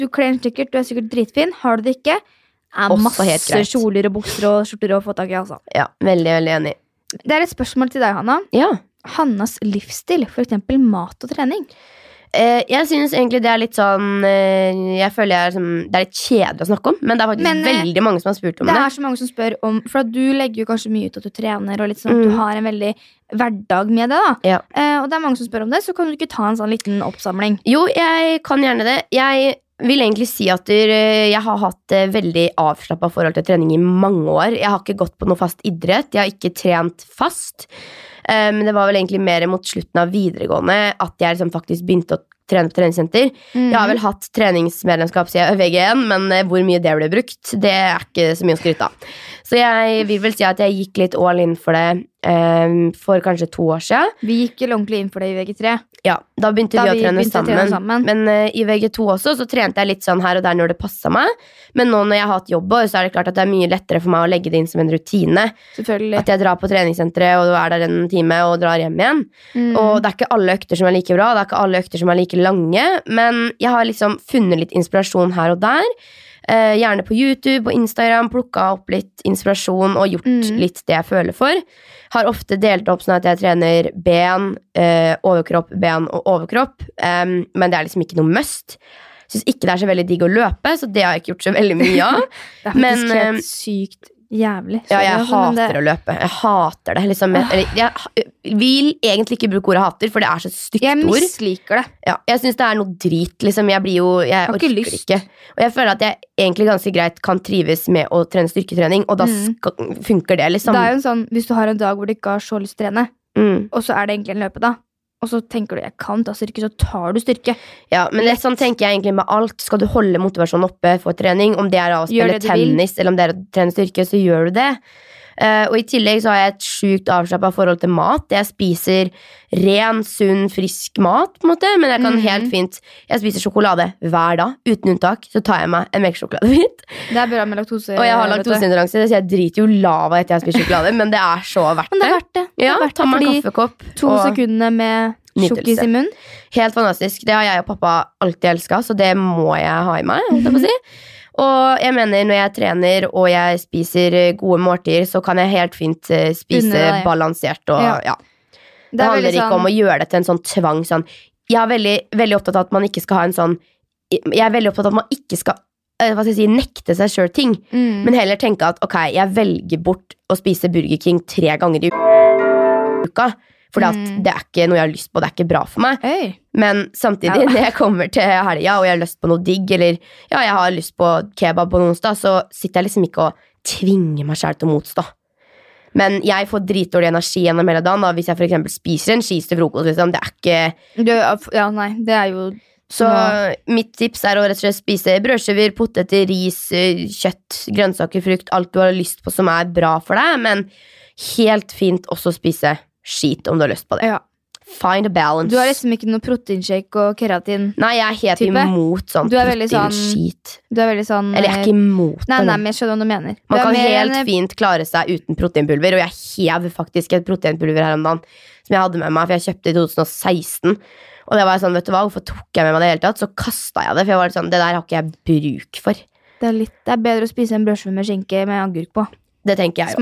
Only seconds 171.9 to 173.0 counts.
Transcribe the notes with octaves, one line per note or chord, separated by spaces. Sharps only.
C3 E3 A3 E4 C5
C3 G3 D4 A#4
A4
D3 F3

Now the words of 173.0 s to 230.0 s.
uka. For Mm. det er ikke noe jeg har lyst på, det er ikke bra for meg. Øy. Men samtidig, Ja. når jeg kommer til helga og jeg har lyst på noe digg, eller ja, jeg har lyst på kebab på noen onsdag, så sitter jeg liksom ikke og tvinger meg selv til å motstå. Men jeg får dritdårlig energi gjennom hele dagen da, hvis jeg for spiser en cheese til frokost. Liksom. Det er ikke ja, nei, det er jo Så Ja. mitt tips er å rett og slett spise brødskiver, poteter, ris, eh, kjøtt, grønnsaker, frukt, alt du har lyst på som er bra for deg, men helt fint også spise skit om du har lyst på det. ja. Find a balance. Du har liksom ikke noe proteinshake og keratin. Nei, jeg er helt type. imot sånn Du er veldig sånn- Du er veldig sånn Eller jeg er ikke imot Nei, det. nei, men jeg skjønner hva du mener. Man du kan helt en- fint klare seg uten proteinpulver, og jeg hev faktisk et proteinpulver her om dagen som jeg hadde med meg, for jeg kjøpte det i 2016. Og det var jeg sånn, vet du hva, hvorfor tok jeg med meg det i hele tatt? Så kasta jeg det, for jeg var sånn, det der har ikke jeg bruk for. Det er, litt, det er bedre å spise en brødskive med skinke med agurk på. Det tenker jeg jo.